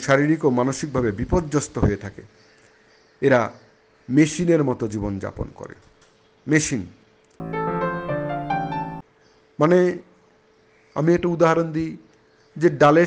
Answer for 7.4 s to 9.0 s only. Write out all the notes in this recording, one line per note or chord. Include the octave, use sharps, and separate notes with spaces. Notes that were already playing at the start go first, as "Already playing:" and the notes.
Already playing: A1
A4
F3
C5
D3 D5
F5
A1 G5
A5
A5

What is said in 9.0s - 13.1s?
মানে আমি একটা উদাহরণ দিই, যে ডালের